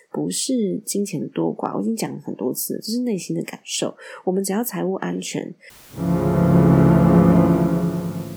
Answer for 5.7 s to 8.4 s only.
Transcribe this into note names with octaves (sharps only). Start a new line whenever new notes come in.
G#1 D2 C#3 E3 F3